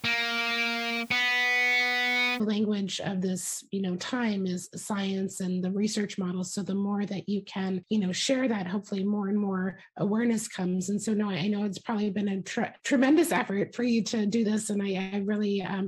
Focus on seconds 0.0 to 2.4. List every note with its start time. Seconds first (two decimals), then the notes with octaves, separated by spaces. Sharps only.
0.05 A#3
1.11 B3